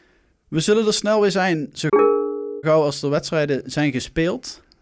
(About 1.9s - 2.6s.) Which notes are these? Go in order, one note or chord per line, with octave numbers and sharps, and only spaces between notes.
D4 G#4 A#4